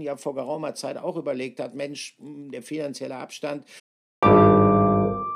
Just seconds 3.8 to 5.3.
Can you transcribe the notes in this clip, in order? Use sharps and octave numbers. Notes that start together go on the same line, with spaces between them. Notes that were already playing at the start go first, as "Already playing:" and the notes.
G#1 G2 G4 D6